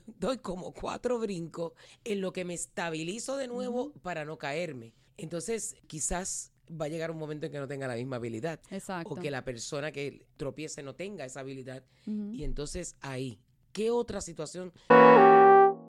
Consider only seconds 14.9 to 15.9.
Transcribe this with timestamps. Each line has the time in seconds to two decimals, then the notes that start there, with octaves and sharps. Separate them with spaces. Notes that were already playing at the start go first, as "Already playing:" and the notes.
Already playing: E3 A#3 C#4 F#4 B4
15.18 G4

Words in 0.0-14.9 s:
doy como cuatro brincos en lo que me estabilizo de nuevo para no caerme. Entonces, quizás va a llegar un momento en que no tenga la misma habilidad. Exacto. O que la persona que tropiece no tenga esa habilidad. Y entonces ahí ¿Qué otra situación